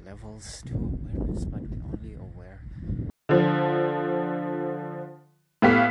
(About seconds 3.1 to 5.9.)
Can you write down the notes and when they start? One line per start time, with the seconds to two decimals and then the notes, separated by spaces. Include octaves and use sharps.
3.29 D3 F3
5.62 A2 B3 G4 F5 B6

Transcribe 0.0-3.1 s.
levels to awareness but we're only aware